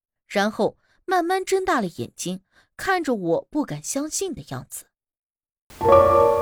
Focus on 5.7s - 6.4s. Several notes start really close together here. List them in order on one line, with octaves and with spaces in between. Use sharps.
A5 A#4 C#5 D6 D5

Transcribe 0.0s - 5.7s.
然后慢慢睁大了眼睛，看着我不敢相信的样子。